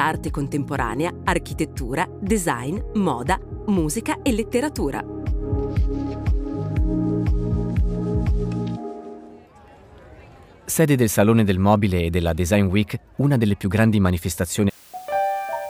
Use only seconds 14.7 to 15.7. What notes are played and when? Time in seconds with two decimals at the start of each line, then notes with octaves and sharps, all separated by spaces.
14.94 F#5
15.08 D5 G5
15.49 E5 A#5